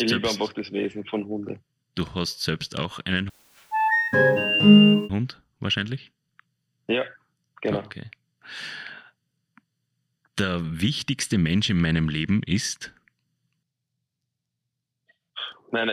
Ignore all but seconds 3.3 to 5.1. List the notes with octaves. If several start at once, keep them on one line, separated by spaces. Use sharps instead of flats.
A5
A#6
C#3 G3 C5 G#6
D#4 F7
D#3 G#3